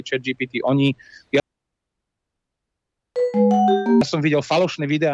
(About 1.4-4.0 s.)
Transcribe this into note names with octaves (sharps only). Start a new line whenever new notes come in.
B4
G#3
F#5
G4
A#3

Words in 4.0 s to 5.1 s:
som videl falošné videá